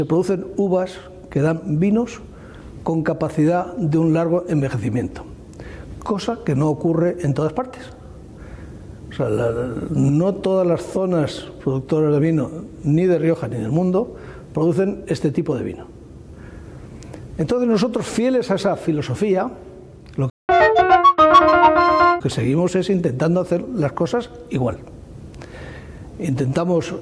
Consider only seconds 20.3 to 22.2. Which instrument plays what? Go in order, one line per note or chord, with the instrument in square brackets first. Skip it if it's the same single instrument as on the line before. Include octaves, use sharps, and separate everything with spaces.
[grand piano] F#4 [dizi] F5
[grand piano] A4 [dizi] D#5
[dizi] F5
[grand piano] F#4
[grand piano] F4 [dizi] F#5
[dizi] C#6
[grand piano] D#4 [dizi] D#6
[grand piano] F4 [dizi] C#6
[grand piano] D#4
[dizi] C6
[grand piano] F4
[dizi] A#5
[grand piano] D#4
[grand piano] F4 [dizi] C6
[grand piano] D#4
F4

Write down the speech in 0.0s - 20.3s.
producen uvas que dan vinos con capacidad de un largo envejecimiento, cosa que no ocurre en todas partes. O sea, no todas las zonas productoras de vino, ni de Rioja ni del mundo, producen este tipo de vino. Entonces nosotros, fieles a esa filosofía, lo